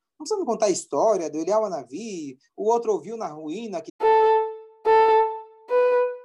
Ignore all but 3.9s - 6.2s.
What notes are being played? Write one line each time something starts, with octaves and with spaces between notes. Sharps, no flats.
A4
A4
B4